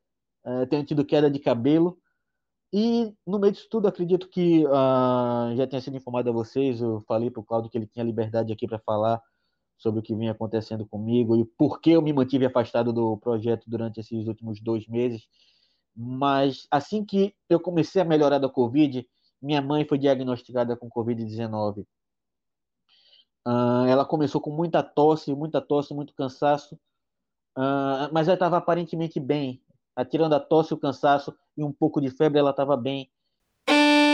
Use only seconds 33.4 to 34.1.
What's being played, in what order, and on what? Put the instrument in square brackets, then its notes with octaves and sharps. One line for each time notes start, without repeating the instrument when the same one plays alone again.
[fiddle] D4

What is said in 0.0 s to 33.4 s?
Uh, tenho tido queda de cabelo. E no meio disso tudo, acredito que uh, já tenha sido informado a vocês. Eu falei para o Claudio que ele tinha liberdade aqui para falar sobre o que vinha acontecendo comigo e por que eu me mantive afastado do projeto durante esses últimos dois meses. Mas assim que eu comecei a melhorar da Covid, minha mãe foi diagnosticada com Covid-19. Uh, ela começou com muita tosse, muita tosse, muito cansaço, uh, mas ela estava aparentemente bem. Tirando a tosse, o cansaço e um pouco de febre, ela estava bem.